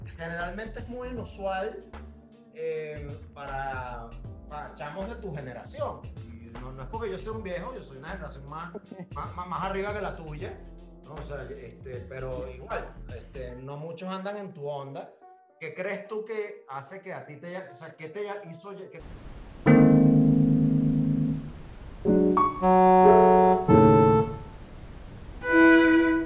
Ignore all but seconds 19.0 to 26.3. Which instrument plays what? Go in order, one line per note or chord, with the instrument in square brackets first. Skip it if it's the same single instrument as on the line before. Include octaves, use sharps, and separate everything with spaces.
[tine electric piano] D3 D#3 G#3 A#3 C4
[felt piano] F#3 G#3 D4
C#6
[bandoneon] F#3
[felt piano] G#4 A4 E5
[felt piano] D#2 A2 C#3 [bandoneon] A4
[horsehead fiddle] E4 B4